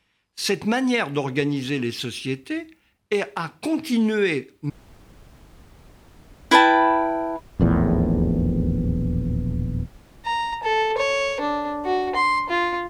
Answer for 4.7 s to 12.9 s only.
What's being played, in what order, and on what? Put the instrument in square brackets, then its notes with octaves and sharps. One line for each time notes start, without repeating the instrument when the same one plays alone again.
[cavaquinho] E4 B4 G5 A5
[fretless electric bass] D#1 A#1 E2 A2
[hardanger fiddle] A#5
A4
C#5
D4
F#4
C6
F4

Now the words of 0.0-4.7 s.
cette manière d'organiser les sociétés a continué,